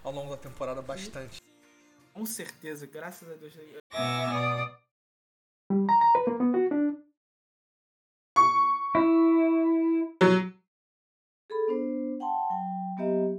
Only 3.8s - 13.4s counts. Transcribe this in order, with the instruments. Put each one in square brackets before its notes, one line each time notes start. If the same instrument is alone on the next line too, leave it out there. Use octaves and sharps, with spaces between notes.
[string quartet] B2 B3 E5 G#5 D6 A#6
B2 D5 D#6
[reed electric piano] G3
A#5
A#5
B4
A#3
B3
F#4
D4
[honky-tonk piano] C#6
[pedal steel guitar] E4
[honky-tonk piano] F#3
[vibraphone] G#4 A4 B5
B3 D4 C5
F#5 G5 A5 C6
F#3 G5
F#3 A#3 B3 G4 D#5 E5